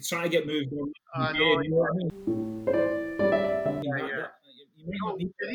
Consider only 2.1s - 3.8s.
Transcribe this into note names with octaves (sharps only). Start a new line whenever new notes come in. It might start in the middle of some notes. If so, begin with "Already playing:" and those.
Already playing: G3
A2
C5
E3 D5
G3 D5
E5
D5
D3 E5